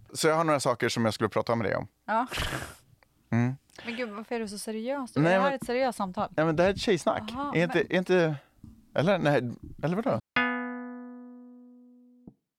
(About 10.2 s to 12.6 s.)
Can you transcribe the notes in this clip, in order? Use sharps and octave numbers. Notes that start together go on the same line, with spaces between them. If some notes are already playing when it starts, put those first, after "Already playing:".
B3 F5 G#5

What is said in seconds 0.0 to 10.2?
Så jag har några saker som jag skulle prata med dig om. ja. Men gud varför är du så seriös? Mm. Nej, det här men- är ett seriöst samtal. Ja, men det här är ett tjejsnack. Aha, är, inte, är inte... Eller? Nej, eller vadå?